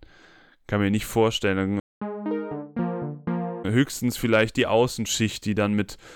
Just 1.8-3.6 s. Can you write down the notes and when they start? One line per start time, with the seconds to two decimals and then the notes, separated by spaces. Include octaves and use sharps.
2.01 G#3
2.26 D#4
2.31 A#4
2.51 D3
2.76 F3 A#3
3.02 D3
3.27 F3 A#3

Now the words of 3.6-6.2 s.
Höchstens vielleicht die Außenschicht, die dann mit,